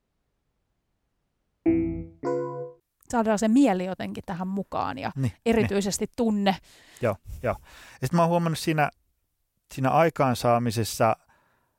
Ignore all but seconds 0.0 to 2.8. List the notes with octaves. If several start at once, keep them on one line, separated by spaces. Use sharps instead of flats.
A1 F2 E3
C#3 F4 B4